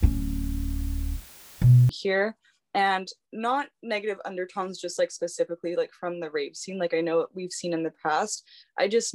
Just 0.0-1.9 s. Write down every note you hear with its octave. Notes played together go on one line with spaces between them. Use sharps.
D1 C#4
B2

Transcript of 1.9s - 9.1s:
here. And not negative undertones, just like specifically like from the rave scene, like I know we've seen in the past. I just